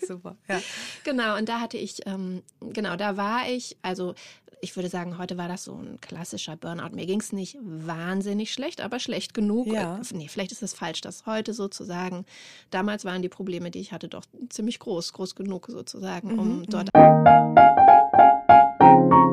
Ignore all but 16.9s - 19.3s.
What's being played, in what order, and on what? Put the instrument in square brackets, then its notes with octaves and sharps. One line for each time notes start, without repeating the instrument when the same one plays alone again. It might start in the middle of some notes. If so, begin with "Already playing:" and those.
[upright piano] D#3 A#3 D#4 D#5 G5
F5 G#5
F5 G#5
G5
F5 G#5
G5
F5 G#5
F5 G#5
C#3 F3 C4 D#4 G5 A#5
A#5 C#6